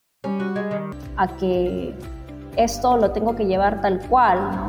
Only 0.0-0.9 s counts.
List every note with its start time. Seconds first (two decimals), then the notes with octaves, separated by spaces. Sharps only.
0.24 G3 C#4
0.40 F#4
0.56 G#3
0.71 D#3